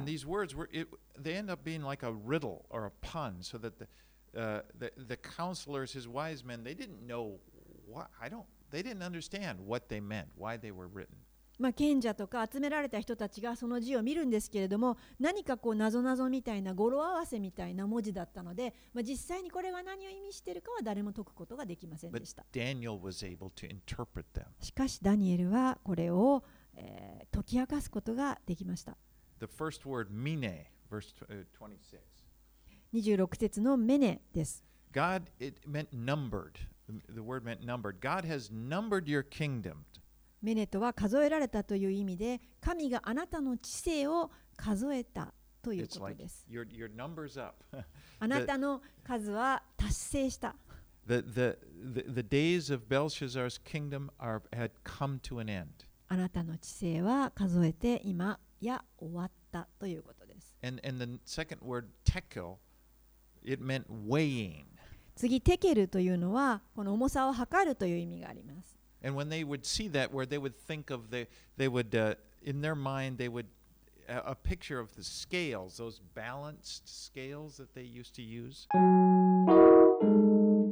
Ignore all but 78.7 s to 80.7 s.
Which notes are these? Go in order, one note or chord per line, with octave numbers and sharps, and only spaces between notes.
F#3 G#5
E4 F#4 A#4 D#5
G3 G#3 D#4 A4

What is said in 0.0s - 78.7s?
And these words were it, they end up being like a riddle or a pun, so that the uh, the, the counselors, his wise men, they didn't know what I don't. They didn't understand what they meant, why they were written. まあ、賢者とか集められた人たちがその字を見るんですけれども何かこうなぞなぞみたいな語呂合わせみたいな文字だったので、まあ、実際にこれが何を意味しているかは誰も解くことができませんでした。Daniel was able to interpret them. しかしダニエルはこれを、えー解き明かすことができました。The first word, mine, verse tw- uh, 26. 26節のメネです。God, it meant numbered. The word meant numbered. God has numbered your kingdom. メネトは数えられたという意味で、神があなたの知性を数えたということです。あなたの数は達成した。The, the, the, the are, had あなたの知性は数えて今や終わったということです。And, and the second word, tekel, it meant weighing. 次、テケルというのは、この重さを測るという意味があります。And when they would see that, where they would think of the, they would, uh, in their mind, they would, a, a picture of the scales, those balanced scales that they used to use.